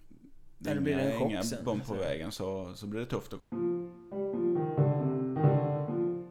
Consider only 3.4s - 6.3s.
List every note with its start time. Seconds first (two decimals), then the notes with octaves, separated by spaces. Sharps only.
3.52 F3
4.11 G3
4.33 F3
4.55 D#3
4.77 D3
5.00 C3
5.36 D#3
5.44 D3
5.88 F3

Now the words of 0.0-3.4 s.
det är det blir inga, inga bomb på vägen så, så blir det tufft att